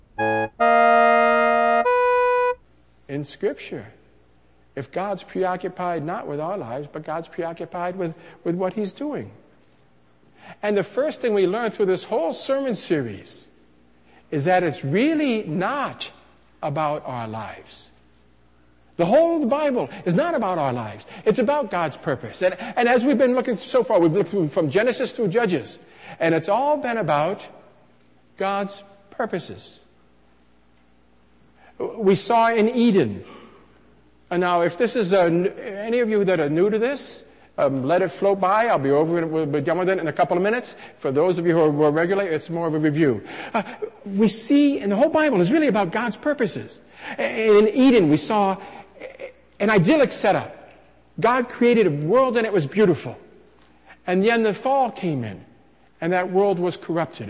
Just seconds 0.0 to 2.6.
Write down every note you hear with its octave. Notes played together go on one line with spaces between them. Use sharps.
A2 G#5
A#3 D#5 F5
B4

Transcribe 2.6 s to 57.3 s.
in Scripture? If God's preoccupied not with our lives, but God's preoccupied with, with what He's doing. And the first thing we learn through this whole sermon series is that it's really not about our lives. The whole of the Bible is not about our lives. It's about God's purpose. And, and as we've been looking so far, we've looked through from Genesis through Judges, and it's all been about God's purposes. We saw in Eden. And now, if this is a, any of you that are new to this, um, let it float by. I'll be over. Done with it in a couple of minutes. For those of you who are regular, it's more of a review. Uh, we see, and the whole Bible is really about God's purposes. In Eden, we saw an idyllic setup. God created a world and it was beautiful. And then the fall came in. And that world was corrupted.